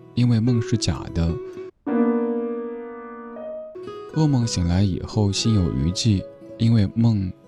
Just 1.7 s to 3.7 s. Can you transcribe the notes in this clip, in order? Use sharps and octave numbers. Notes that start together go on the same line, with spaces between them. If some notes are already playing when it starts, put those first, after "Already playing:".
A#3 B3 D4
D#5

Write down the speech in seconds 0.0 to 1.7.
因为梦是假的，